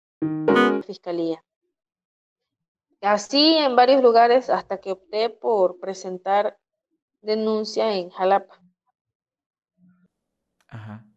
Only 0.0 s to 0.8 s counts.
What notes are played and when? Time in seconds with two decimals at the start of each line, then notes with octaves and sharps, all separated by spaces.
0.22 D#3
0.48 G#3 C#4 F#4 A#4
0.55 B3